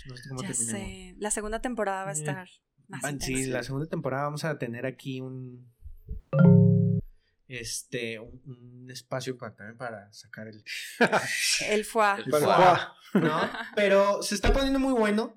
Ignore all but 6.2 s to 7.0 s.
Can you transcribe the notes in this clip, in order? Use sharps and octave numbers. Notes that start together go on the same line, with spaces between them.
D3
F3
A2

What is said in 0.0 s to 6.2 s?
No sé cómo ya Sé. La segunda temporada va a eh, estar más Sí, la segunda temporada vamos a tener aquí un